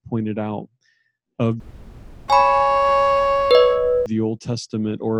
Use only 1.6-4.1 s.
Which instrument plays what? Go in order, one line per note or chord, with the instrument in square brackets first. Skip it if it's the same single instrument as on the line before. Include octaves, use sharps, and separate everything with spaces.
[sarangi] C#5 [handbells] G#5 B5
[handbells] B4 D#5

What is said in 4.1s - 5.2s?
the Old Testament or